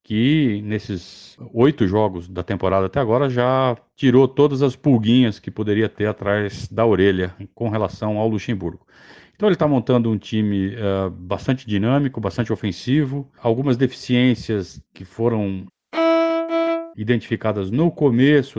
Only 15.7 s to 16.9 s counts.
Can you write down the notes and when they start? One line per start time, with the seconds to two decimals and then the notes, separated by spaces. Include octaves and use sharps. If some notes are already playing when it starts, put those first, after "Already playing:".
15.93 E4
16.50 E4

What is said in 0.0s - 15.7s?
que nesses oito jogos da temporada até agora já tirou todas as pulguinhas que poderia ter atrás da orelha com relação ao Luxemburgo. Então ele está montando um time uh, bastante dinâmico, bastante ofensivo. Algumas deficiências que foram